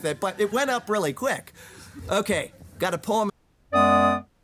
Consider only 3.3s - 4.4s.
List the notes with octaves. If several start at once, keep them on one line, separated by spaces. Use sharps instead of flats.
F#2 G#3 B3 D5 D#6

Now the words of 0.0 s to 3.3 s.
it, but it went up really quick. Okay, got a poem